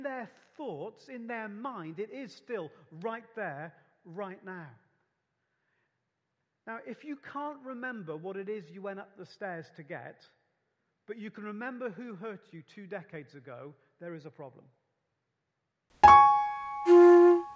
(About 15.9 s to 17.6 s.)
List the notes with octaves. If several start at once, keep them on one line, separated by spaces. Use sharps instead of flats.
G#5 C#6
F4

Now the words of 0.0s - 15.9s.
their thoughts, in their mind, it is still right there, right now. Now, if you can't remember what it is you went up the stairs to get, but you can remember who hurt you two decades ago, there is a problem.